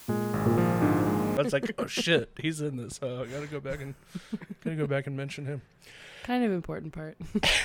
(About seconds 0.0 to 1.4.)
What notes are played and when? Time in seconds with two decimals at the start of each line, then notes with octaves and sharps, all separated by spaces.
0.08 A#2 G#3
0.33 G#1
0.46 A#2
0.58 F3
0.82 G#2 D3
1.06 G#3